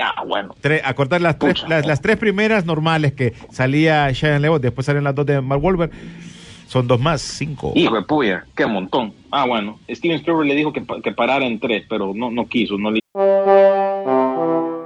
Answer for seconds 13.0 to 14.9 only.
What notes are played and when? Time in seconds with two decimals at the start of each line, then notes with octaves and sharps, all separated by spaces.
13.16 G3
13.46 G3
14.06 C3
14.36 E3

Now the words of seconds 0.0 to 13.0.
Ah, bueno. Tres, acordar las tres, las, las tres primeras normales que salía Shia LeBeouf, después salen las dos de Mark Wahlberg, son dos más, cinco. Hijo de puya, qué montón. Ah, bueno. Steven Spielberg le dijo que, que parara en tres, pero no, no quiso, no le